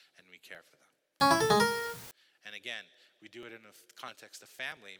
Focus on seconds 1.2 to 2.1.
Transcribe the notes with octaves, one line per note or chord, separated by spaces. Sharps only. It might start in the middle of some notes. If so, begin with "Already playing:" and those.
C#4
E4
A4
G#3
A#4